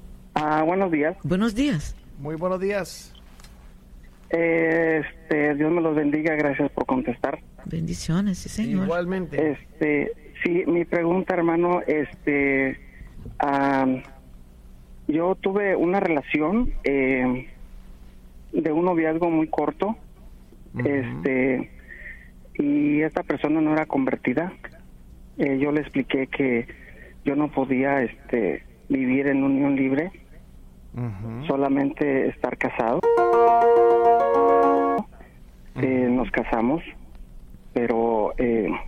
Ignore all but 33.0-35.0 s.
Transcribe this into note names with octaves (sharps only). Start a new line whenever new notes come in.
A#4
F4
A#3
A#4
A#4
F4
F4
A#3
C#5
C#4
C#5
C#4
C#5